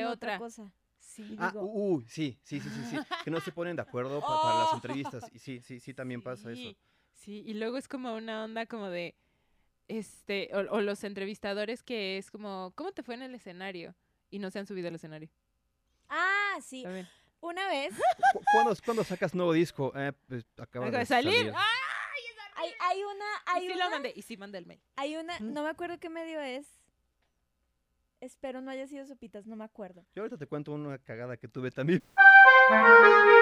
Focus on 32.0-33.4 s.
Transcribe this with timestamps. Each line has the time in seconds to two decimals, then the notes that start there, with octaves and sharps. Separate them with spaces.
32.18 G5
32.46 C5
32.70 A3
32.83 A#4
33.03 G#4
33.27 A#4